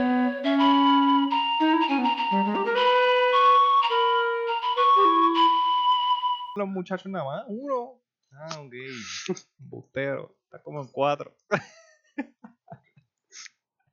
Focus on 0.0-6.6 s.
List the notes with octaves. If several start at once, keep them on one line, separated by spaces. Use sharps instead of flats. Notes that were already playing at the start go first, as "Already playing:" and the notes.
Already playing: B3 C#5
C#4 E5
B5
A#5
D#4
E4
A#5
C#4 G#5
B3
A#5
A#5
G3
G#3
G4
A#4
B4 B5
C#6
A#5
A#4 B5
A#5
B5
B4 C#6
G4
E4
B5